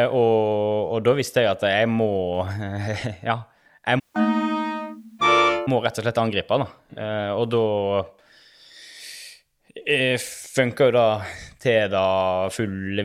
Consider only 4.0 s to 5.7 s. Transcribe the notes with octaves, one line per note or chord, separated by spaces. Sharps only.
A3 A#3 D#4
D2 F4 A4 A#4 D5 D6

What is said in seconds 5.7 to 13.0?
må rett og slett angripe, da. Eh, og da eh, funka jo da til da fulle,